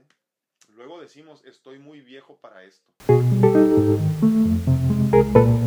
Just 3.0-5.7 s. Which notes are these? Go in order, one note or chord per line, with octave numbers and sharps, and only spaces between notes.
B2 F#4 G#4
G3
G4 A4
D#4
G#2
D#3
A3
F2
C3
G#3
C2 G#4 A#4
A#2 A4 B4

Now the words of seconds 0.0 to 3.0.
¿eh? Luego decimos, estoy muy viejo para esto.